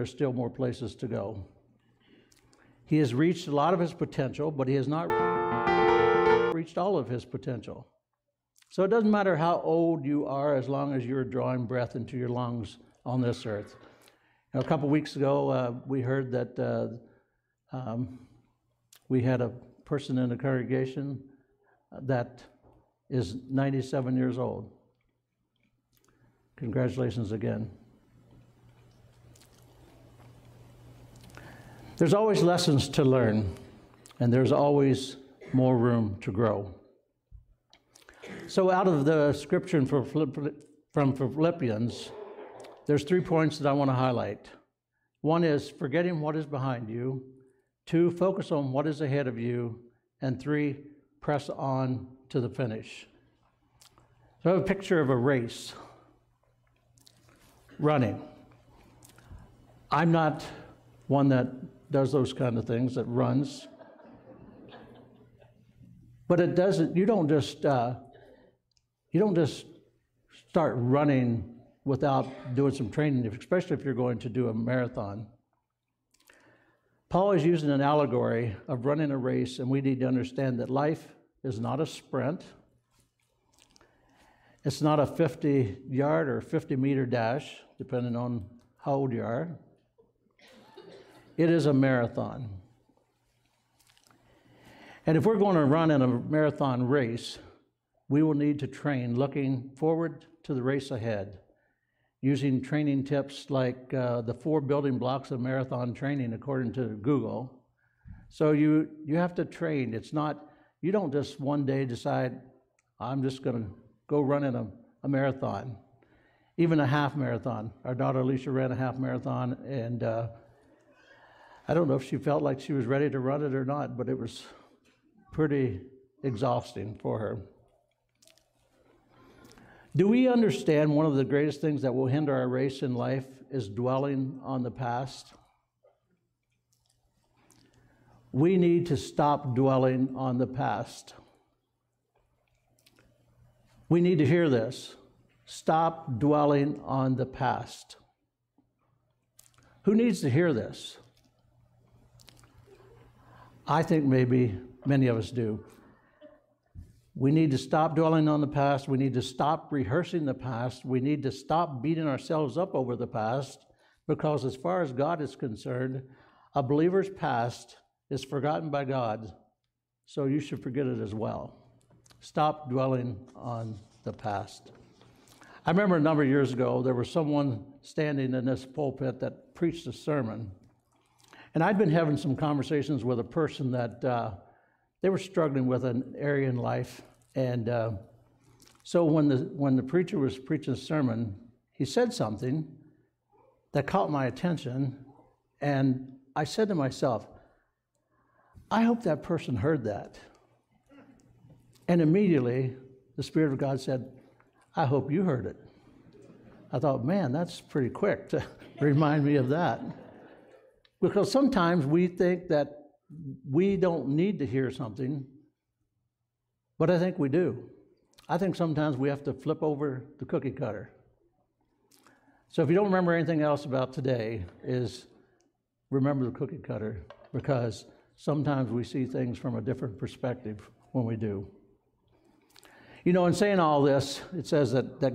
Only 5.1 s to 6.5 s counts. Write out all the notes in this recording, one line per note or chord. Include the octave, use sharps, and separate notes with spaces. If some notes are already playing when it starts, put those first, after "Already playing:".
Already playing: A#2 A4
F3
F3
A#2
F3 G4
A4
F3
A#4
A#2 A4
F3
A4
A#2 A#4